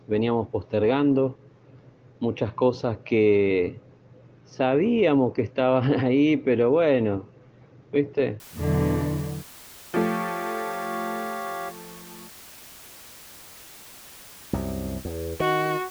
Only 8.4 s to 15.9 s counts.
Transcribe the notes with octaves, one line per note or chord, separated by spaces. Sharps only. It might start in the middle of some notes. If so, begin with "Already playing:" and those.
E2 B2 D3 E3 F#3
F3 A3 G4 C#5 F5
C2 F#2 C3
E2
D#3 F#4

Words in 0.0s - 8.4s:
veníamos postergando, muchas cosas que sabíamos que estaban ahí, pero bueno, ¿viste?